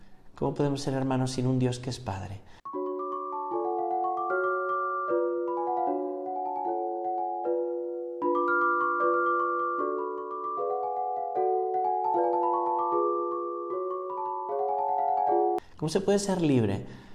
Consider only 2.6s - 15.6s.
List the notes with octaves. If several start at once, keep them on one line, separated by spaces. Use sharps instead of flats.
C#6
D4 F#4 C#5 B5
C#6
D6
C#6
A5
F4 A4 D5 G#5
F#5
F5
F#5
C#6
D6
F#4 C#5 F6
D6
D6
F4 B4 D5
B5
G#5
F#5
F5
D4 F#4 C#5
F#5
G#5
A5
G#5
F4 A4 C#5 F#5
F#5
G#5
F4 B4 D5
D4 F4 B4 B5
D6
F6
D6
C#6
F4 B4 D5 D6
F6
D6
C#6
D6
D4 F#4 A4 D5 C#6
B5
C#6
D6
D6
G#4 B4 D5 F5
F#5
G#5
F#5
F5
F#4 A4 D5 F#5
F#5
G#5
A5
F4 B4 D5 F5
G#5
A5
B5
C#6
A5
D6
F4 G#4 B4 D6
C#6
F#4 C#5 D6
C#6
B5
A5
B5
G#4 C#5 F5
F#5
G#5
A5
F#5
F5
F#5
G#5
F4 G#4 D5 F#5